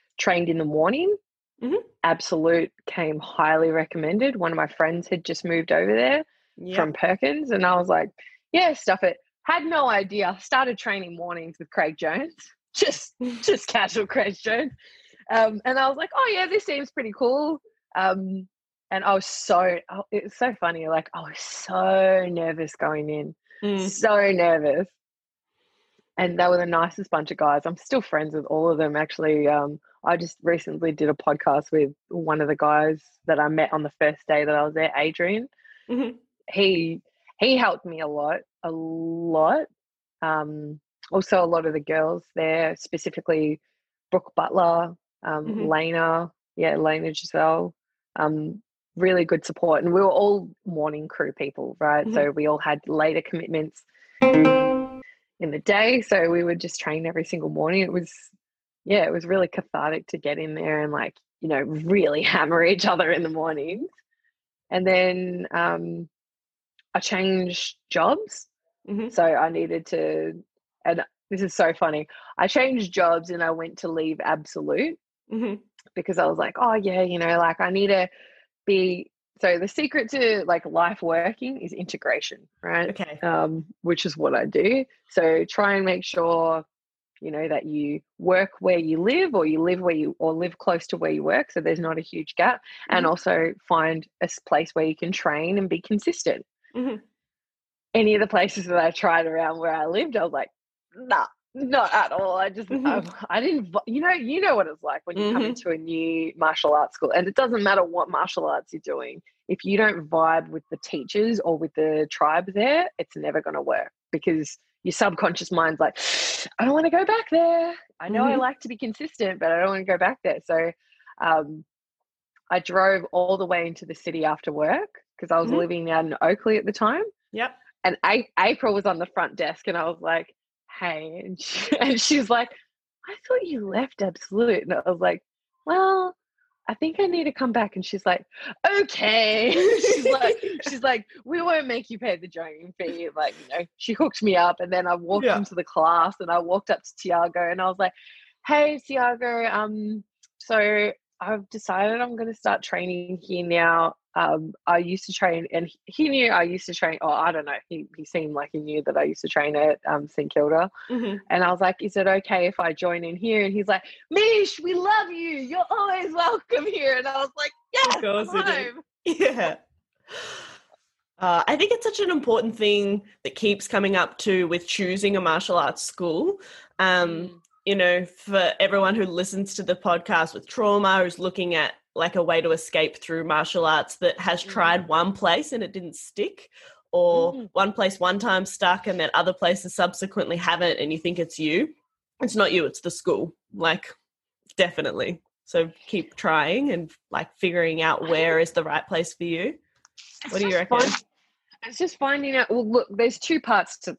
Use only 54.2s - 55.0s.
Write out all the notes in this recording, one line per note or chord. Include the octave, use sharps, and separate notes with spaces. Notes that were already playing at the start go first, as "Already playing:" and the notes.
C4
D#3
C4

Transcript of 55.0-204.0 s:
in the day so we would just train every single morning. It was yeah it was really cathartic to get in there and like you know really hammer each other in the mornings. And then um I changed jobs. Mhm. So I needed to, and this is so funny. I changed jobs and I went to leave Absolute Mhm. because I was like, oh, yeah, you know, like I need to be. So the secret to like life working is integration, right? Okay. Um, which is what I do. So try and make sure, you know, that you work where you live or you live where you, or live close to where you work. So there's not a huge gap. And Mhm. also find a place where you can train and be consistent Mhm. any of the places that I tried around where I lived, I was like, nah, Not at all. I just Mhm. um, I didn't. You know, you know what it's like when you come Mhm. into a new martial arts school, and it doesn't matter what martial arts you're doing. If you don't vibe with the teachers or with the tribe there, it's never going to work because your subconscious mind's like, I don't want to go back there. I know I Mhm. like to be consistent, but I don't want to go back there. So, um, I drove all the way into the city after work because I was Mhm. living out in Oakleigh at the time Yep. and A- April was on the front desk, and I was like, "Hey," and, she, and she's like, "I thought you left Absolute," and I was like, "Well, I think I need to come back." And she's like, "Okay," she's like, "She's like, we won't make you pay the joining fee." Like, you know, she hooked me up, and then I walked Yeah. into the class, and I walked up to Tiago, and I was like, "Hey, Tiago, um, so." I've decided I'm going to start training here now. Um, I used to train, and he- knew I used to train. Oh, I don't know. He, he seemed like he knew that I used to train at um, St Kilda. Mhm. And I was like, "Is it okay if I join in here?" And he's like, "Meesh, we love you. You're always welcome here." And I was like, "Yes, home." Yeah. Uh, I think it's such an important thing that keeps coming up too with choosing a martial arts school. Um, Mm. you know, for everyone who listens to the podcast with trauma, who's looking at like a way to escape through martial arts that has Mhm. tried one place and it didn't stick, or Mhm. one place one time stuck and then other places subsequently haven't, and you think it's you. It's not you, it's the school. Like, definitely. So keep trying and like figuring out where is the right place for you. It's What do you reckon? find- it's just finding out. Well, look, there's two parts to.